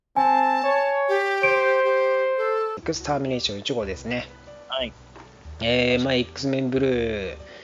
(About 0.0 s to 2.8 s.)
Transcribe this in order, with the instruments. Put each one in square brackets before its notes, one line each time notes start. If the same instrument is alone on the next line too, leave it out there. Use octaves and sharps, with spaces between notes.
[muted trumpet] C4 [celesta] G#5 [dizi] A5
[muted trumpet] C#5
[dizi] G4
[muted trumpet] C5 [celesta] D7
[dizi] G4
A4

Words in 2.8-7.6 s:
エクスターミネーション1号ですね。はい。えー、まあ、X メンブルー